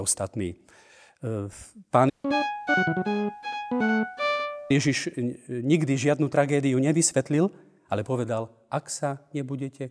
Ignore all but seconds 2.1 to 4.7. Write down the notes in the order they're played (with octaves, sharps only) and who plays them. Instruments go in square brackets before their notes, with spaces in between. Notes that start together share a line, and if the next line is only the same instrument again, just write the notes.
[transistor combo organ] C#4
[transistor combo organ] D4 [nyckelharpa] G#5
[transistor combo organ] D4 [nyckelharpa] F#5
[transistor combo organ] F#3
E3
F#3
[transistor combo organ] G#3 [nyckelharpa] G#5
[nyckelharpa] G#5
[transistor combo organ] B3
[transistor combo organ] A3 [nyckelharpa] F#5
[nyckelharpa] D5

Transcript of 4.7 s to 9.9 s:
Ježiš nikdy žiadnu tragédiu nevysvetlil, ale povedal, ak sa nebudete